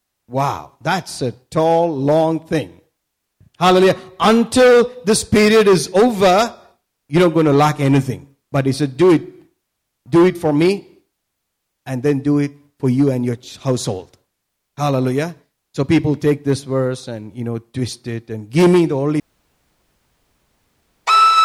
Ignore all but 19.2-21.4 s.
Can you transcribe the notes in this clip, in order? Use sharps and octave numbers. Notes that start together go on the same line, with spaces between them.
E6